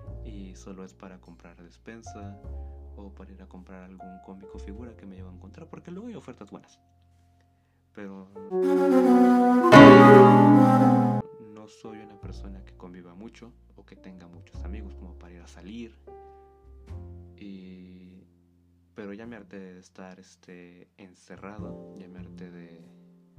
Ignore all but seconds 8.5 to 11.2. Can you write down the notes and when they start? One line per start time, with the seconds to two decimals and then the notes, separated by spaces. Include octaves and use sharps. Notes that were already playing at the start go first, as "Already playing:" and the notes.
Already playing: F#3
8.63 C#4
8.76 C#4
8.90 C4
9.04 B3
9.62 F4
9.71 B2 G#3 C#4 E4
9.85 G4
9.98 G#4
10.13 G4
10.26 D4
10.52 C4
10.80 B3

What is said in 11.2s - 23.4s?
no soy una persona que conviva mucho o que tenga muchos amigos como para ir a salir. Y pero ya me harté de estar este, encerrado, ya me harté de,